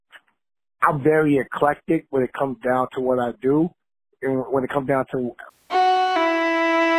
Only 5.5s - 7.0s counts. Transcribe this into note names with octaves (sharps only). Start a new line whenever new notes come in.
F#4
E4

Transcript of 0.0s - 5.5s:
I'm very eclectic when it comes down to what I do and when it comes down to